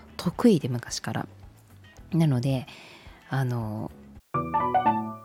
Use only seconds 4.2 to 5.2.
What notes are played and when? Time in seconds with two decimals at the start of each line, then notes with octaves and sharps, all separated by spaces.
4.34 E2 D6
4.54 A5
4.60 B2 B5
4.74 F#5
4.85 A2 A5